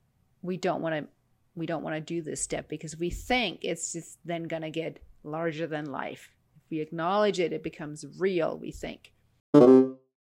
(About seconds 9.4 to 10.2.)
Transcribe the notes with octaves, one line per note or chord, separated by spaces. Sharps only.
D3
B2
C3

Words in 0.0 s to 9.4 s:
we don't want to we don't want to do this step because we think it's just then going to get larger than life. If we acknowledge it, it becomes real, we think.